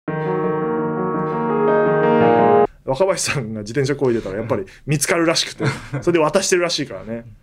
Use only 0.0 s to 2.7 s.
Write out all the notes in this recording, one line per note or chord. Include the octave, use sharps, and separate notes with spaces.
D#3
F#3
D#3
A#3
D#3
F#3
D#3
A#3
G#4
D#4
D#3
A#3
A#2
G#3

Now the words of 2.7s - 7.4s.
若林さんが自転車こいでたらやっぱり見つかるらしくて、それで渡してるらしいからね。